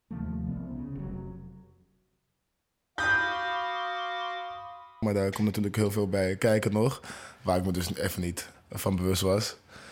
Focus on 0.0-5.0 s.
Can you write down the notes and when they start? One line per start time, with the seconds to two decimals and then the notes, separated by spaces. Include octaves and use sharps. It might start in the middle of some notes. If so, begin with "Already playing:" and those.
0.11 D#2 C3 F3 A3
0.47 C2 B3
0.71 C#3
0.95 F1 F#3
2.98 F#4 F5 B5 C6 D6 D#6 G6